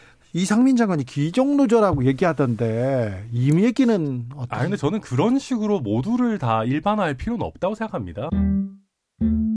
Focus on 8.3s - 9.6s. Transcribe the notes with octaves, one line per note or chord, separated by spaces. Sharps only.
D#2 G3
D#2 A3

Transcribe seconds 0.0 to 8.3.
이상민 장관이 귀족노조라고 얘기하던데 이 얘기는 어떤? 아 근데 저는 그런 식으로 모두를 다 일반화할 필요는 없다고 생각합니다.